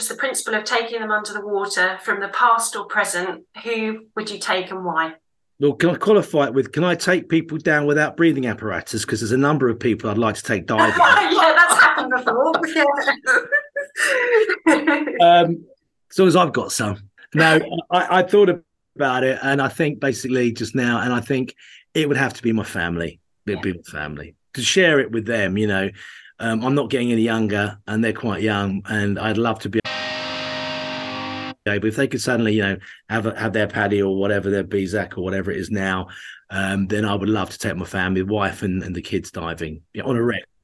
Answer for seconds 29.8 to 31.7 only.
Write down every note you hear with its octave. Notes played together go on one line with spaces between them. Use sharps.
C4 D#4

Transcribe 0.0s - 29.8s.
just the principle of taking them under the water from the past or present, who would you take and why? Well, can I qualify it with? Can I take people down without breathing apparatus? Because there's a number of people I'd like to take diving. yeah, that's happened before. Yeah. um, as long as I've got some. No, I, I thought about it, and I think basically just now, and I think it would have to be my family. It'd be my family to share it with them. You know, um, I'm not getting any younger, and they're quite young, and I'd love to be